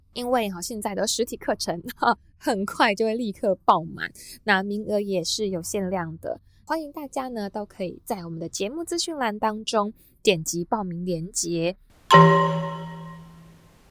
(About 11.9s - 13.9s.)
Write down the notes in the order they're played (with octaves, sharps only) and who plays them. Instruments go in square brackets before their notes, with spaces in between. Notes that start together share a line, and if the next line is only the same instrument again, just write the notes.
[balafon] E3 G4 A#5 C6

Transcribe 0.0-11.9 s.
因为哈，现在的实体课程哈，很快就会立刻爆满，那名额也是有限量的。欢迎大家呢，都可以在我们的节目资讯栏当中点击报名链接。